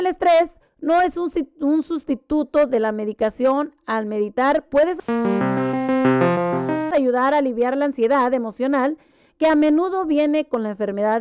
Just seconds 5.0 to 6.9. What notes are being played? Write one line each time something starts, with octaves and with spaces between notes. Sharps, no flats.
A#3
G3
C3
C4
C4
C4
C3
F3
F3
C3
D#4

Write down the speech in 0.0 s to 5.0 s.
el estrés no es un sustituto de la medicación, al meditar puedes